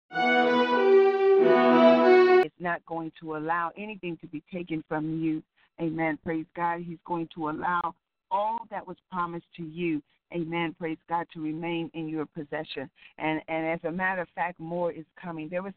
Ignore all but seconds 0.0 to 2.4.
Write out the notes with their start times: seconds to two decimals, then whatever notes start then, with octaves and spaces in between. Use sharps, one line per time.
0.15 E3 B3 F#5
0.46 B4
0.78 G4
1.41 E3 B3 F#4
1.73 E4
2.04 F#4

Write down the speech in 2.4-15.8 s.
is not going to allow anything to be taken from you. Amen. Praise God. He's going to allow all that was promised to you, amen, praise God, to remain in your possession. And and as a matter of fact, more is coming. There was